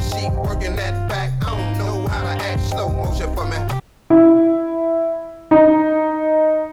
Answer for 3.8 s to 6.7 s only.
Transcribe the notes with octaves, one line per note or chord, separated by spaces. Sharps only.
E4
D#4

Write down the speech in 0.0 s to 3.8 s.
She working that back. I don't know how to act. Slow motion for me,